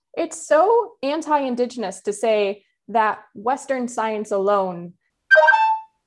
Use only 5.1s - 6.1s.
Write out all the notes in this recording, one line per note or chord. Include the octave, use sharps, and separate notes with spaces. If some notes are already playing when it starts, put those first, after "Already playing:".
G6
D#5
A#5
G6
A5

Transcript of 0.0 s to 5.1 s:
It's so anti Indigenous to say that Western science alone,